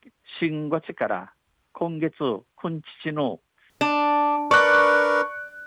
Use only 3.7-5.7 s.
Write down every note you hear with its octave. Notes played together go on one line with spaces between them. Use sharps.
D4
D4 A#4 B4 D5 C#6 F#6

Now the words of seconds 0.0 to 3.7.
新月から今月今日の